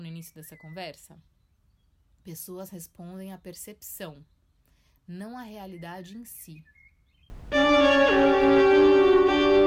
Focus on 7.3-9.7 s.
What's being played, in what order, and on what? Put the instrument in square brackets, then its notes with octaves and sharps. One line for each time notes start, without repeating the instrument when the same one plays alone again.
[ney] C#4 [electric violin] D5
[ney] D4
C#4
[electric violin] C#5
[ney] C#4 [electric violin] G4
[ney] C#4
D4
F#4
[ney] D4 [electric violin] G4